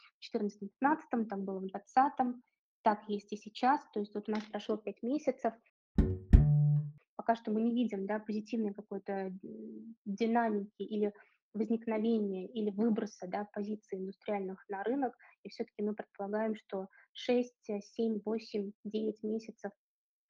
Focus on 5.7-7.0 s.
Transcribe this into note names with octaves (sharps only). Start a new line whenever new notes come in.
F#2
D3